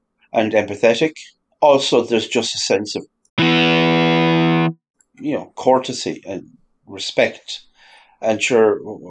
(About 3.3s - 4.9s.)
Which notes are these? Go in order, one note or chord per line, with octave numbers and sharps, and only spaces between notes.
E3 B3